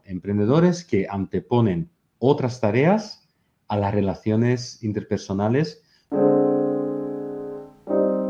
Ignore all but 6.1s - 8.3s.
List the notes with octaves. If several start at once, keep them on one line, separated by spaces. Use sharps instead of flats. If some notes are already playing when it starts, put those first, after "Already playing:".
D3 G#3 C4
G3 C4 D#4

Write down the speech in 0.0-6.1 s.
Emprendedores que anteponen otras tareas a las relaciones interpersonales,